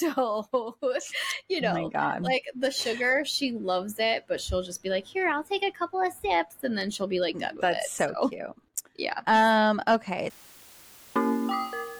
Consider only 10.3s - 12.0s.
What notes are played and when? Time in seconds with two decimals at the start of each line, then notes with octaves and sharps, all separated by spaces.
11.16 A#3 C#4 E4
11.49 G5 D6 D#6
11.73 A#4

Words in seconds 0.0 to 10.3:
So, you oh know, oh like the sugar, she loves it, but she'll just be like, here, I'll take a couple of sips. And then she'll be like done with That's it. so, so cute. Yeah. Um, okay.